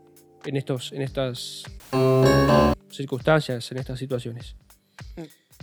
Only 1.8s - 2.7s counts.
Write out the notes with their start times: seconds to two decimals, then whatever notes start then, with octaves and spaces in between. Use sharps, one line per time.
1.93 C3
2.23 C#2 C#5
2.48 D2 D3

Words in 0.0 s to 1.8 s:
en, estos, en estas